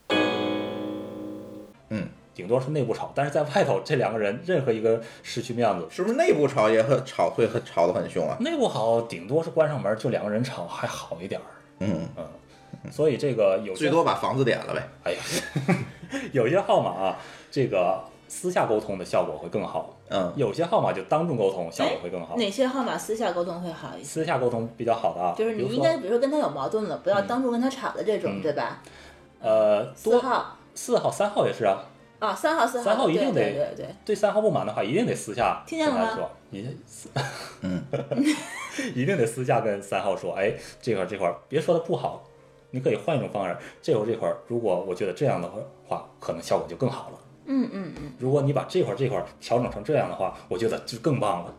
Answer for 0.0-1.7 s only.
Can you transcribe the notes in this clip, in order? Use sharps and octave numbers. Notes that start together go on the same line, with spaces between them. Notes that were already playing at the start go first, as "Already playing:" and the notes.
B1 G#2 F#5 G#5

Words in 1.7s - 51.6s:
嗯，顶多是内部吵。但是在外头，这两个人任何一个失去面子，是不是内部吵也很吵，会很吵得很凶啊？内部好，顶多是关上门就两个人吵还好一点儿。嗯嗯，所以这个有些最多把房子点了呗。哎呀，有些号码啊，这个私下沟通的效果会更好；嗯有些号码就当众沟通效果会更好。哪些号码私下沟通会好一些？私下沟通比较好的啊，就是你应该比如说跟他有矛盾了，不要当众跟他吵的这种，嗯对吧？呃多四号四号、三号也是啊。啊，三号、四号，三号一定得对对对，对三号不满的话，一定得私下听见了吗跟他说，一定私嗯一定得私下跟三号说，哎，这块儿这块儿别说的不好，你可以换一种方式，这会儿这块儿，如果我觉得这样的话，可能效果就更好了。嗯嗯嗯，如果你把这块儿这块儿调整成这样的话，我觉得就更棒了。